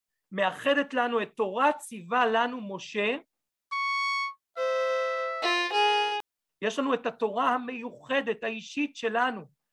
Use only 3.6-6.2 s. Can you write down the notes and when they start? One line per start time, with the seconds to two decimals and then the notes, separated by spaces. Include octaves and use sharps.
3.72 C#6
4.57 C5 E5
5.42 F4
5.73 G#4 A#4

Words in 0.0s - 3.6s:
מאחדת לנו את תורה ציווה לנו משה,